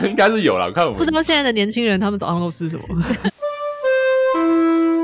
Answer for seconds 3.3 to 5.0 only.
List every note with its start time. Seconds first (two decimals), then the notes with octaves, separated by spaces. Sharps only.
3.42 D5
3.83 C5
4.34 E4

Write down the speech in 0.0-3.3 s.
应该是有啦。我看我们不知道现在的年轻人他们早上都吃什么？